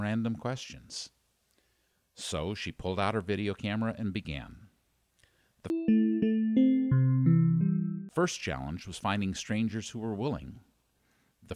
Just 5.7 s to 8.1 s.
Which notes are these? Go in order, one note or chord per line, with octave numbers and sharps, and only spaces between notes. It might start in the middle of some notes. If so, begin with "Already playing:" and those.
Already playing: E4
A3
A3
C4
C3
E3
G3